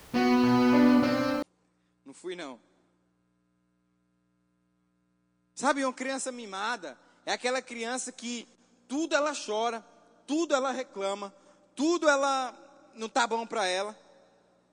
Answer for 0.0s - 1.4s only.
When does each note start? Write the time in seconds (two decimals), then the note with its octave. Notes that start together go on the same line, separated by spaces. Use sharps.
0.14 B3 F#4
0.43 B2
0.73 D4
1.02 C4 D4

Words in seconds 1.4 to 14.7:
Não fui não. Sabe, uma criança mimada é aquela criança que tudo ela chora, tudo ela reclama, tudo ela não tá bom para ela.